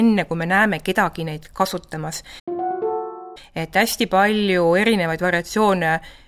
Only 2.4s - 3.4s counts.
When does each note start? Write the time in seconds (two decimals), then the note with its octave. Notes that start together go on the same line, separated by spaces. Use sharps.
2.48 F4
2.59 F#5
2.70 F#4
2.82 A4